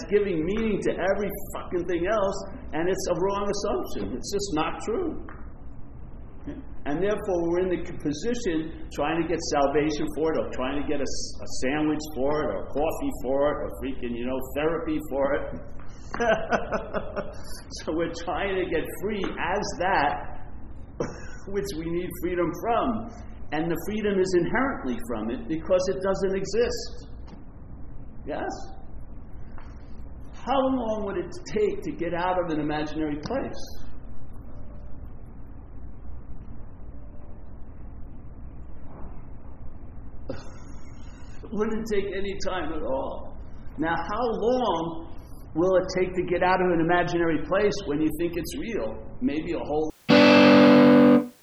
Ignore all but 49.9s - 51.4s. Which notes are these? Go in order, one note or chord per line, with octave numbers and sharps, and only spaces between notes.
B3 D4